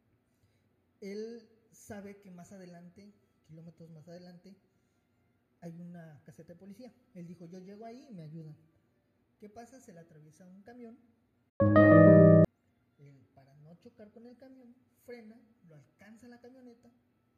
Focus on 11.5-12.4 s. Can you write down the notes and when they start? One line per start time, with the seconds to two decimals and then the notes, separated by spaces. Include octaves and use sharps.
11.60 G#2 C#5
11.76 G#2 D#5
11.92 E3 D5
12.07 G3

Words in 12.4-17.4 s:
Él, para no chocar con el camión, frena, lo alcanza la camioneta.